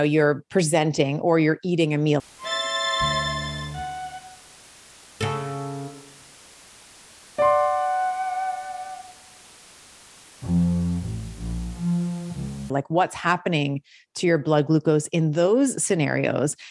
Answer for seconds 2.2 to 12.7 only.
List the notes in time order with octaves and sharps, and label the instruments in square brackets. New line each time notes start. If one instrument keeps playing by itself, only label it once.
[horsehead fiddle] C#5 E5 [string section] C6 A6
[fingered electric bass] D2 D3 A3
[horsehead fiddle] F#5
[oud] C#3 A4
[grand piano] D5 C6 [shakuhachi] F#5
[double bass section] F2
A1
A#1
F3
C#2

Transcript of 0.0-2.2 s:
you're presenting or you're eating a meal.